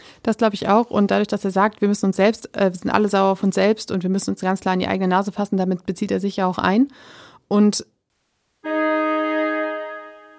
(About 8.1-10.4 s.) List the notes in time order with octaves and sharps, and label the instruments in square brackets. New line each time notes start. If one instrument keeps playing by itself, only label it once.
[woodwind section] D#4 G#4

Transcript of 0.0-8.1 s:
Das glaube ich auch. Und dadurch, dass er sagt, wir müssen uns selbst, äh, wir sind alle sauer auf uns selbst und wir müssen uns ganz klar in die eigene Nase fassen, damit bezieht er sich ja auch ein. Und